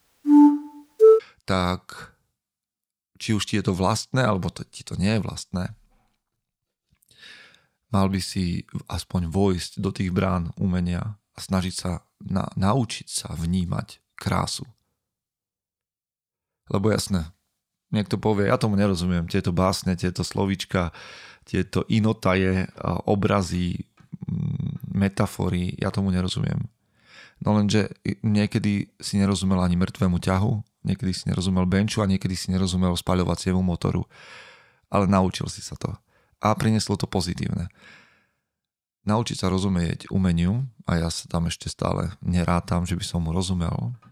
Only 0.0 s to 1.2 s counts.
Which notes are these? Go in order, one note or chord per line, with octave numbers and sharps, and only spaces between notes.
D4
A4